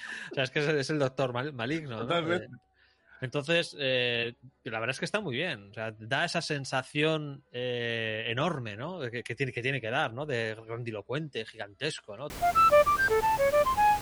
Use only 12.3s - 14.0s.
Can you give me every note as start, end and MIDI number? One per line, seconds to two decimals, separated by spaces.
12.42 12.50 77
12.55 12.68 88
12.71 12.81 74
12.86 12.95 86
12.98 13.07 91
13.09 13.20 69
13.22 13.38 81
13.38 13.50 73
13.52 13.62 74
13.65 13.75 84
13.77 13.92 80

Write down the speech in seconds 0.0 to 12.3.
O sea, es que es, el doctor mal- maligno. Eh, Entonces, eh, la verdad es que está muy bien. O sea, da esa sensación eh, enorme, ¿no? Que, que tiene, que tiene que dar, ¿no? De grandilocuente, gigantesco, ¿no?